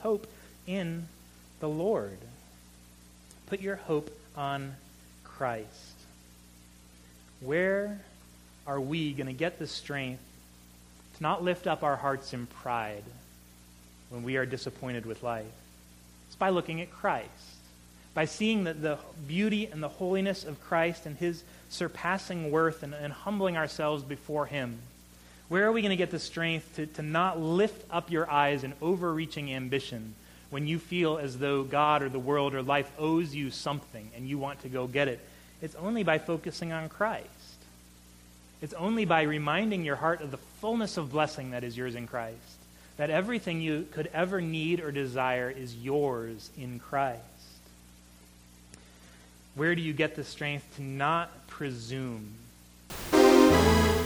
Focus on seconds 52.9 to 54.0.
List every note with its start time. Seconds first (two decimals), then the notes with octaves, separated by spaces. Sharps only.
53.12 C4 D#4 F4 G4 C5
53.50 E2 A3 G#4 B5 G#6